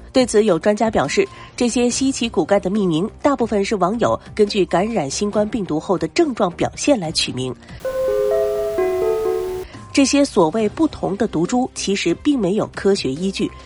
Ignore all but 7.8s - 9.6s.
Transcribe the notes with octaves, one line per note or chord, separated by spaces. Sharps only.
C5
G#4
E5
E5
F#4
A4
F#4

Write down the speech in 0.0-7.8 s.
对此，有专家表示，这些稀奇古怪的命名大部分是网友根据感染新冠病毒后的症状表现来取名。